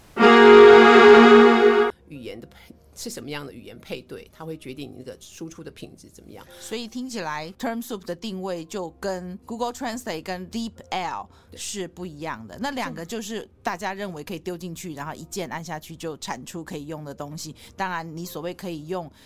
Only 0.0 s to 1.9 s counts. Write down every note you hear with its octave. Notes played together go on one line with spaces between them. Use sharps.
A#3 F#4 G#4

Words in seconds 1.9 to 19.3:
语言的配是什么样的语言配对，它会决定你那个输出的品质怎么样。所以听起来 TermSoup 的定位就跟 Google Translate 跟 DeepL 是不一样的。那两个就是大家认为可以丢进去，然后一键按下去就产出可以用的东西。当然，你所谓可以用